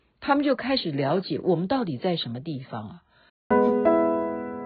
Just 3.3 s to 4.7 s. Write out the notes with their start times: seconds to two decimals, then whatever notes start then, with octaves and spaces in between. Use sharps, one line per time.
3.50 G#3 B3 B4
3.68 G#3
3.85 B3 E4 E5